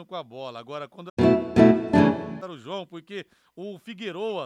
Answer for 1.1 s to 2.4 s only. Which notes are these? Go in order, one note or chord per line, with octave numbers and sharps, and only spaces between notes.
B2 A3 E4
B2 A3 E4
C#3 E3 A3 D4